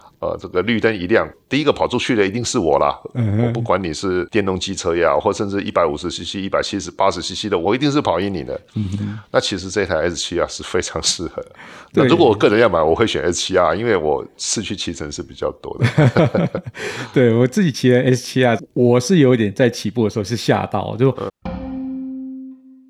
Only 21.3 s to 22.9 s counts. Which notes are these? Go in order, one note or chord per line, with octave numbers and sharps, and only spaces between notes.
C4